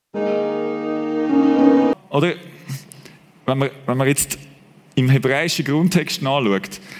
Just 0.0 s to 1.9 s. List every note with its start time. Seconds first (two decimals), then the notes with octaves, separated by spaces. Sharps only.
0.14 D#3 G#3 A#3 D#4
1.29 C#4
1.54 B3
1.58 C#4